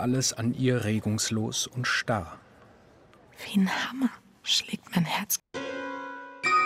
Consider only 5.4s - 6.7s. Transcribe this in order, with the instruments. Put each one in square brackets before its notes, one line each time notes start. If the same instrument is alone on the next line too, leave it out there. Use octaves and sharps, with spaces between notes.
[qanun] C#4 B4 C5
[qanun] C4 F#4 [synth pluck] D#6 A#6 D7